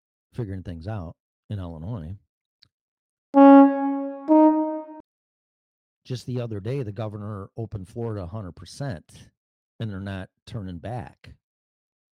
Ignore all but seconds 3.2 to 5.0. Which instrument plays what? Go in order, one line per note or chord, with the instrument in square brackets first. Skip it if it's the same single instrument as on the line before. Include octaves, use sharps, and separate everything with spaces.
[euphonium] C#4
D#4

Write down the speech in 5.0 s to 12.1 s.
just the other day, the governor opened Florida 100% and they're not turning back.